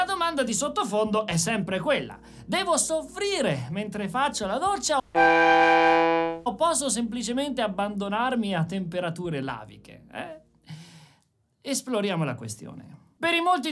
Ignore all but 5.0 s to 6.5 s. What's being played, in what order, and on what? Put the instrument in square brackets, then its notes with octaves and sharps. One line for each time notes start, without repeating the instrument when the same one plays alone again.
[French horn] E3 [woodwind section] G5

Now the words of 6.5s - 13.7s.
o posso semplicemente abbandonarmi a temperature laviche? Eh? Esploriamo la questione. Per i molti